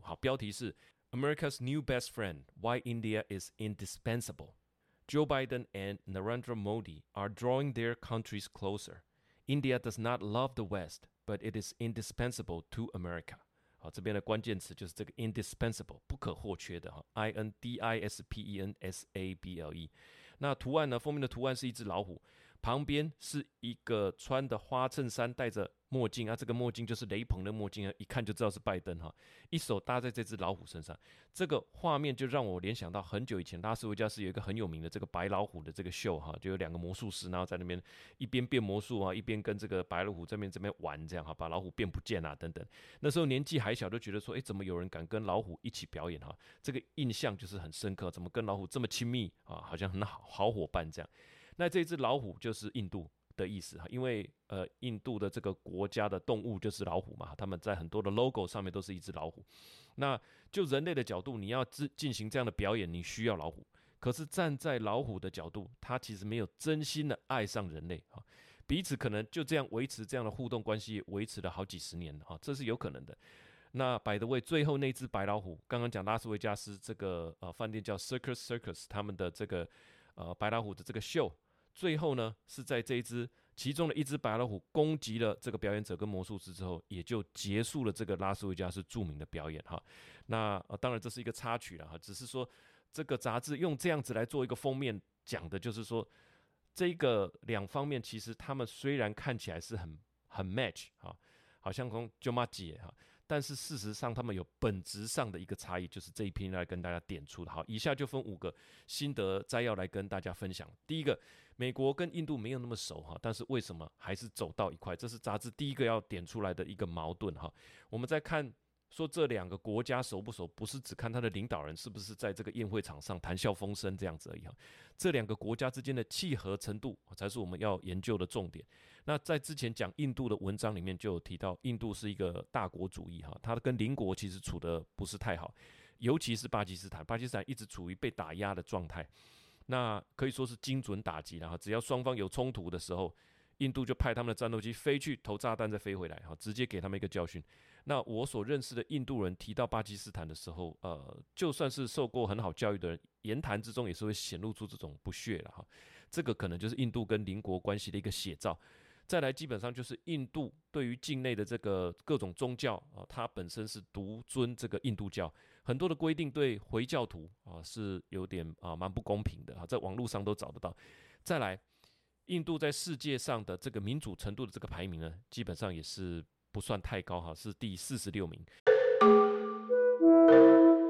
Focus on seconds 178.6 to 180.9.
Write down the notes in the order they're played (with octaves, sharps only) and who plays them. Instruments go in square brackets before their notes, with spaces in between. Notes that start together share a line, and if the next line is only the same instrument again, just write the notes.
[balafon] A4 B4 C5
A3 G#4 D6
[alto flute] B4
E4
[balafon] A#4 C5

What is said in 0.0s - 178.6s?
好，标题是 America's New Best Friend: Why India is Indispensable. Joe Biden and Narendra Modi are drawing their countries closer. India does not love the West, but it is indispensable to America. 好，这边的关键词就是这个 indispensable 不可或缺的哈，I N D I S P E N S A B L E。那图案呢？封面的图案是一只老虎，旁边是一个穿的花衬衫，戴着。墨镜啊，这个墨镜就是雷朋的墨镜啊，一看就知道是拜登哈。一手搭在这只老虎身上，这个画面就让我联想到很久以前拉斯维加斯有一个很有名的这个白老虎的这个秀哈，就有两个魔术师，然后在那边一边变魔术啊，一边跟这个白老虎这边这边玩这样哈，把老虎变不见啊等等。那时候年纪还小，就觉得说，诶，怎么有人敢跟老虎一起表演哈？这个印象就是很深刻，怎么跟老虎这么亲密啊？好像很好好伙伴这样。那这只老虎就是印度。的意思哈，因为呃，印度的这个国家的动物就是老虎嘛，他们在很多的 logo 上面都是一只老虎。那就人类的角度，你要进进行这样的表演，你需要老虎。可是站在老虎的角度，他其实没有真心的爱上人类哈，彼此可能就这样维持这样的互动关系，维持了好几十年哈，这是有可能的。那 by the way，最后那只白老虎，刚刚讲拉斯维加斯这个呃饭店叫 Circus Circus，他们的这个 呃白老虎的这个秀。最后呢，是在这一只其中的一只白老虎攻击了这个表演者跟魔术师之后，也就结束了这个拉斯维加斯著名的表演哈。那，当然这是一个插曲了哈，只是说这个杂志用这样子来做一个封面，讲的就是说 这个两方面其实他们虽然看起来是很很 match 哈。好像从舅妈姐哈，但是事实上他们有本质上的一个差异，就是这一篇来跟大家点出的。好，以下就分五个心得摘要来跟大家分享。第一个，美国跟印度没有那么熟哈，但是为什么还是走到一块？这是杂志第一个要点出来的一个矛盾哈。我们再看说这两个国家熟不熟，不是只看他的领导人是不是在这个宴会场上谈笑风生这样子而已哈。这两个国家之间的契合程度才是我们要研究的重点。那在之前讲印度的文章里面就有提到，印度是一个大国主义哈，它跟邻国其实处得不是太好，尤其是巴基斯坦，巴基斯坦一直处于被打压的状态，那可以说是精准打击了哈。只要双方有冲突的时候，印度就派他们的战斗机飞去投炸弹，再飞回来，哈，直接给他们一个教训。那我所认识的印度人提到巴基斯坦的时候，呃，就算是受过很好教育的人，言谈之中也是会显露出这种不屑了，哈。这个可能就是印度跟邻国关系的一个写照。再来，基本上就是印度对于境内的这个各种宗教啊，它本身是独尊这个印度教，很多的规定对回教徒啊是有点啊蛮不公平的啊，在网络上都找得到。再来。印度在世界上的这个民主程度的这个排名呢，基本上也是不算太高哈，是第四十六名。